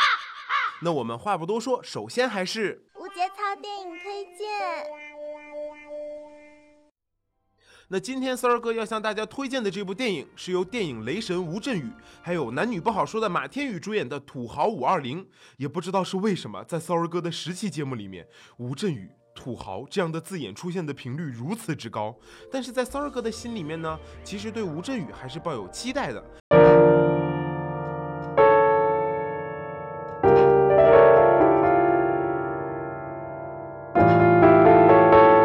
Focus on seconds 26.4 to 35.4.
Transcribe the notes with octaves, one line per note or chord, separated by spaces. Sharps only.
E2 D3 F3 A#4 D5
A4 C#5
C#2 C#3 G3 G4 A#4
D5
E5
A#4 D5
A4 C#5
F4 A4
E4 G4
F4
A2 E3 G3 F4
F4
E4 G4
F4 A4
A4 C#5
A4 C#5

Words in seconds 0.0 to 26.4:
那我们话不多说，首先还是无节操电影推荐。那今天骚儿哥要向大家推荐的这部电影，是由电影雷神吴镇宇，还有男女不好说的马天宇主演的《土豪五二零》。也不知道是为什么，在骚儿哥的十期节目里面，吴镇宇。土豪这样的字眼出现的频率如此之高，但是在骚儿哥的心里面呢，其实对吴镇宇还是抱有期待的，